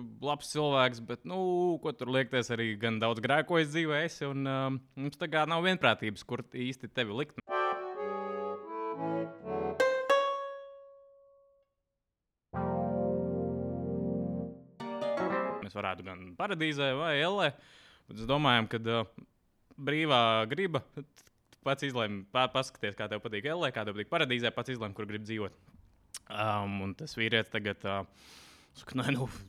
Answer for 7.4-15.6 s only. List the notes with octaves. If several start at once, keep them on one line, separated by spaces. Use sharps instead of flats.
F#4 A4 C5 D5 E5 G5
F#4
G2 G#4 C#5
A3 E4
A2 E3 C#4
E2 D3 F#3 A3
C5
C#5
F2 C3 F3 G3 A#3
G3 A#3 D5 F#5
D5 D#5 F5 G#5
F#3 C#4 E4 E5 C#6
G3 C4 C5
G#4